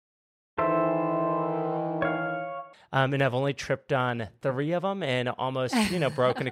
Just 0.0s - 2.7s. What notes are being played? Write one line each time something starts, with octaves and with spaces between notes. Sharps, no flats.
D#3 E3 A4 C5 E5
C#5 F5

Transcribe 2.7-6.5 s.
um, and I've only tripped on three of them and almost, you know, broken a